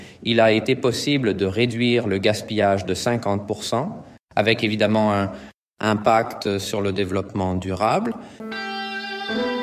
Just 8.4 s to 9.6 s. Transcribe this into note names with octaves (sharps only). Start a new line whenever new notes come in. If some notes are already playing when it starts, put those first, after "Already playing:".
Already playing: A3
G4
A3
B3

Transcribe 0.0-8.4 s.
il a été possible de réduire le gaspillage de 50%, avec évidemment un impact sur le développement durable,